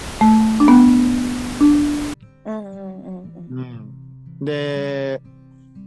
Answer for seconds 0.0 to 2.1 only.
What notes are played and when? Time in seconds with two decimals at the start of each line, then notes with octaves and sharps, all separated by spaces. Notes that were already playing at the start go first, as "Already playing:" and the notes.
0.21 A3
0.60 D4
0.68 B3
1.61 D4